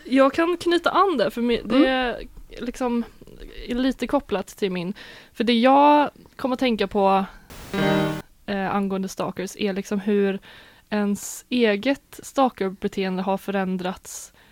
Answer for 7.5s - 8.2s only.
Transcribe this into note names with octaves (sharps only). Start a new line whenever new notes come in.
D#3 G3 D4